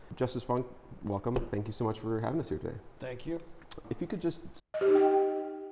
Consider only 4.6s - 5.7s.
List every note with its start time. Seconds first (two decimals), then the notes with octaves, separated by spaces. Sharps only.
4.74 D#5
4.81 G4
4.88 D#4
4.95 G5